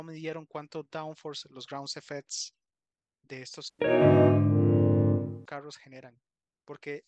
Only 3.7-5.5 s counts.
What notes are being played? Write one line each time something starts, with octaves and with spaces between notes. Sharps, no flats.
B2 E3 D#4 A#4 C#5
G#2 D3
F2 A#2